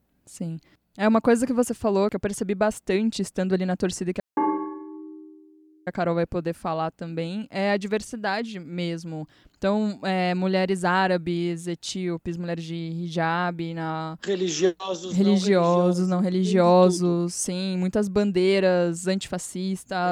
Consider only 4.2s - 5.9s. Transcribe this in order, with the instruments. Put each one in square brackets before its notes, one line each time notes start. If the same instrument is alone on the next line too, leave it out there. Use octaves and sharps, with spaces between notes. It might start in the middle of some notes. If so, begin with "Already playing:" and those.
[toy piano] D#4 G4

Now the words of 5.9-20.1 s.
a Carol vai poder falar também, é a diversidade mesmo. Então, é, mulheres árabes, etíopes, mulheres de hijab, na... religiosos, religiosos, não religiosos, não religiosos sim, muitas bandeiras antifascista,